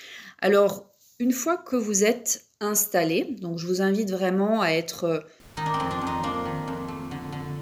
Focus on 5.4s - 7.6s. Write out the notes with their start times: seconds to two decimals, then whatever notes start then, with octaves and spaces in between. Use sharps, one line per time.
5.57 D#3 D#4
5.66 D4
5.74 C4
5.80 F2
5.91 D4
6.01 F2
6.07 D#4
6.23 A#3 D4
6.45 D#3
6.68 F2
6.88 A3
7.11 D3
7.32 D3